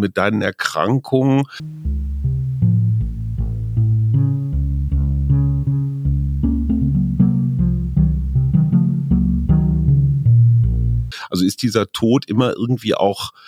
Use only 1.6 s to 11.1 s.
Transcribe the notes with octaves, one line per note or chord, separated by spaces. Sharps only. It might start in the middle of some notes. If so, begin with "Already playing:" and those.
Already playing: D#3
C#2
C3
A2 F3
A1
A1
A2
C#3
C#2
C#2
C#3
C#3
C#2
C#2 A#3 C#4
A3 C4
C#3
F#3 A#3
C3 F#3 A#3
C2 F3
C2 D#3 F#3
C3
D#3 F#3
C#3 F3 A3
C#2 F#3 A#3
C#2 D#3 F#3
C#3
A#2
A#1